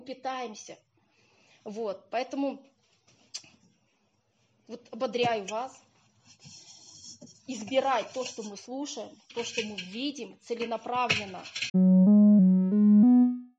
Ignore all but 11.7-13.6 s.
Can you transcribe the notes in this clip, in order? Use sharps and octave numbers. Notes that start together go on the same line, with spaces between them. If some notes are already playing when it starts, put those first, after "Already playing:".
F#3
G#3
F#3
G#3
B3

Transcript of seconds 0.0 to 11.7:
питаемся. Вот, поэтому вот ободряю вас, избирать то, что мы слушаем, то, что мы видим, целенаправленно,